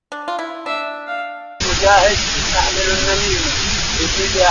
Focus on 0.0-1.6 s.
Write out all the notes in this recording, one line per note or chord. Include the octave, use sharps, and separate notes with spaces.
D4
F4
E4
D4 E5
F5